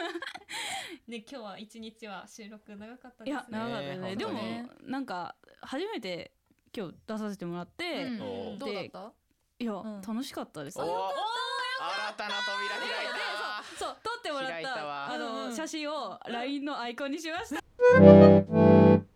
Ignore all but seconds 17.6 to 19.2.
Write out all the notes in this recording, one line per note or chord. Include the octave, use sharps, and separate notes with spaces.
B4
G2 E3 G3 C5
D5
D#5
G2 E3 A3